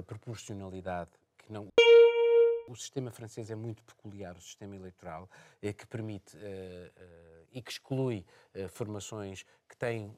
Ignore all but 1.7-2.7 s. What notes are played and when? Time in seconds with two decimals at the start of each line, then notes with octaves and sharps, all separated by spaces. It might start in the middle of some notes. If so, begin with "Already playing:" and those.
1.78 A#4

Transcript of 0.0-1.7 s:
proporcionalidade que não,